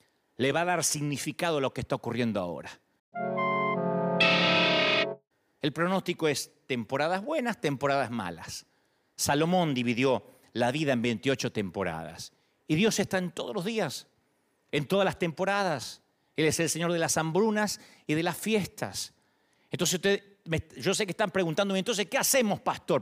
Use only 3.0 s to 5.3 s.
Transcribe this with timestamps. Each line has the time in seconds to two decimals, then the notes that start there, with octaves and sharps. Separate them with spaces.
3.15 C#3 F#3 A3 F5
3.37 C6
3.76 F3
4.21 D#4 E5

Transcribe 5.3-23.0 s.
El pronóstico es temporadas buenas, temporadas malas. Salomón dividió la vida en 28 temporadas. Y Dios está en todos los días, en todas las temporadas, Él es el Señor de las hambrunas y de las fiestas. Entonces usted, yo sé que están preguntándome, entonces, ¿qué hacemos, pastor?